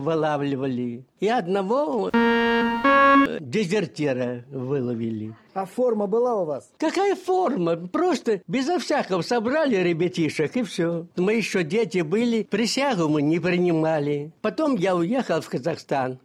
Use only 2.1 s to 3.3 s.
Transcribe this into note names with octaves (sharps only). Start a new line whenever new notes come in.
A#3
C#4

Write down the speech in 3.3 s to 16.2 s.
э, дезертира выловили. А форма была у вас? Какая форма? Просто безо всякого собрали ребятишек и все. Мы еще дети были, присягу мы не принимали. Потом я уехал в Казахстан,